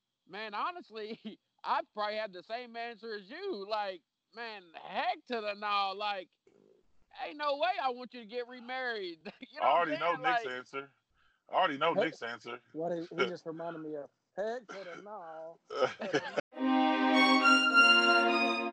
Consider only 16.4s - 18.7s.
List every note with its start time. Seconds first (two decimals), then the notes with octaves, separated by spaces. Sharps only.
16.58 C4 D#4 G4
17.15 C#6
17.43 F6
17.72 A#3 C#4 F4 F6
18.29 D#6